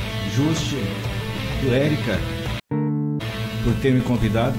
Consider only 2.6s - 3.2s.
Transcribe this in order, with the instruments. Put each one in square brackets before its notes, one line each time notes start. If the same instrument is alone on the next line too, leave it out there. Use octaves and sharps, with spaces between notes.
[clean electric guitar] D3 A3 A#4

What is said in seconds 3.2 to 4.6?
por ter me convidado.